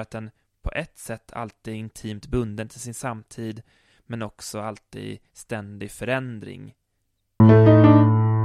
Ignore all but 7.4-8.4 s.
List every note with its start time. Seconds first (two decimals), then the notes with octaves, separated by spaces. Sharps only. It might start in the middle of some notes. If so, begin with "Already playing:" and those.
Already playing: A2
7.49 A3
7.66 D#4
7.84 D4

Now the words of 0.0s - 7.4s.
att den på ett sätt alltid är intimt bunden till sin samtid, men också alltid ständig förändring